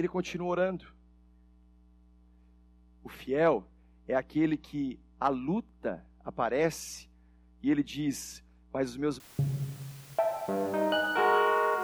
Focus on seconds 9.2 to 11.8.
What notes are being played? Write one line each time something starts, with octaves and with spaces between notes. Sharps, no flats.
C#3
E5 G5 A5
G2
D#4
D#5 G#5 F#6
G#3 F#4 A#4